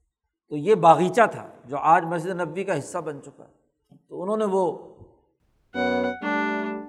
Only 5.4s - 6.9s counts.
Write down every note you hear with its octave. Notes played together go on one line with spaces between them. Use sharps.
F#2 B3 C#5 F#5
G3 A3 D4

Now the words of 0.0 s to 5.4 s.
تو یہ باغیچہ تھا جو آج مسجد نبی کا حصہ بن چکا ہے۔ تو انہوں نے وہ